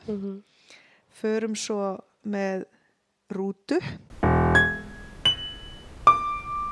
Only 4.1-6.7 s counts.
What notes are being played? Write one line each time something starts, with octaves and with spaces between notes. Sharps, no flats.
E1
G#6
F#7
D6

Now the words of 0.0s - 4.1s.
Mhm. Förum svo með rútu